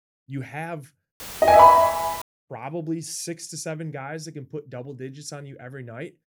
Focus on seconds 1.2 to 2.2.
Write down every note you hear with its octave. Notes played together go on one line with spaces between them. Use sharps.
D#5
G#5
E5
B5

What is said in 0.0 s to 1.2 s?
You have